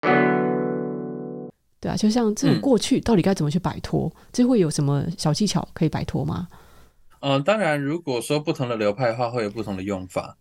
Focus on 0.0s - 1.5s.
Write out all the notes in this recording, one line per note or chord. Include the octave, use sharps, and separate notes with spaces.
D3 E3 F#3 B3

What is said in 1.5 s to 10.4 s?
对啊，就像这种过去到底该怎么去摆脱？嗯、这会有什么小技巧可以摆脱吗？嗯，当然，如果说不同的流派的话，会有不同的用法。